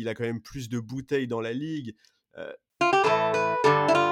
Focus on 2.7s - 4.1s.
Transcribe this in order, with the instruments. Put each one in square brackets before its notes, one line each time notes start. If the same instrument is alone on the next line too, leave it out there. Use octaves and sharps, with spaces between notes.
[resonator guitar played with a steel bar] F4
G4
A2 E3 A3 A4
B4
G2 D3 G3 A4
E4
F4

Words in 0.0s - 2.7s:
Il a quand même plus de bouteilles dans la ligue. Euh,